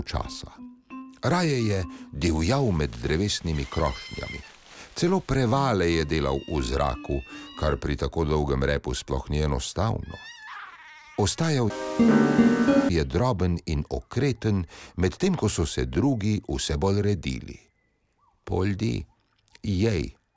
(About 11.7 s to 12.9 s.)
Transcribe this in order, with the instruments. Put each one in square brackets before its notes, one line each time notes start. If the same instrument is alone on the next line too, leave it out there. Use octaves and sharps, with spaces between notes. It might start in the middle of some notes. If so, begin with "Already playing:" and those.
Already playing: [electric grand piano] C4 D#4 G4
[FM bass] A#3
[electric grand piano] D3 F#3 B3 D#4 G4 [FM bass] A3
[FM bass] A#3
C#4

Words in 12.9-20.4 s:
je droben in okreten, medtem ko so se drugi vse bolj redili. Poldi, jej,